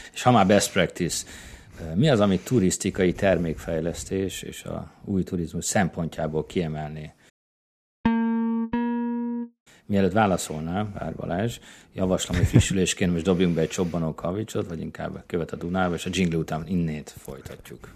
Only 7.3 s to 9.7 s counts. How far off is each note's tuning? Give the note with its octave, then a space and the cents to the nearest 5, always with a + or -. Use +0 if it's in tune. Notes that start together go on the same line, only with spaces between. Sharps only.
A#3 -35
A#3 +35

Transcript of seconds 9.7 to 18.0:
Mielőtt válaszolnál, Pár Balázs, javaslom, hogy frissülésként most dobjunk be egy csobbanó kavicsot, vagy inkább követ a Dunába, és a jingle után innét folytatjuk.